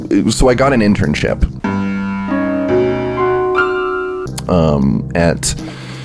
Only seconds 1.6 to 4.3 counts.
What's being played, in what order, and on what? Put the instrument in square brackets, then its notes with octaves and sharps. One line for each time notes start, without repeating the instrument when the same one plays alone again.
[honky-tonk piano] G2
[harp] C#4 D#4
[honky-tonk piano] D2 B2
[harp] F#4 C6
[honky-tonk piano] D6 E6 F6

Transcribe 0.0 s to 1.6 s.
so I got an internship